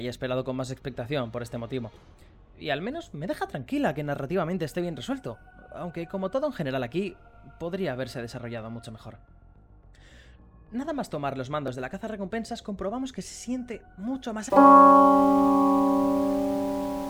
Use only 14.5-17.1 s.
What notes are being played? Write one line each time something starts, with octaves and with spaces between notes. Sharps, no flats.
G3 C#4